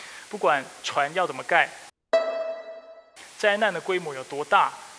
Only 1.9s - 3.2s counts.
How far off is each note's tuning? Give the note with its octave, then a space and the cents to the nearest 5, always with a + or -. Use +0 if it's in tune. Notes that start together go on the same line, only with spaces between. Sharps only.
E5 -15